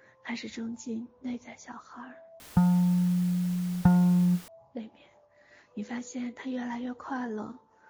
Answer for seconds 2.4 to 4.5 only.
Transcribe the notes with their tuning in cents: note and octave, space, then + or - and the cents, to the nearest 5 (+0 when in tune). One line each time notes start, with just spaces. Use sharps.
F3 +40
F3 +35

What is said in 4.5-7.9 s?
里面。你发现他越来越快乐，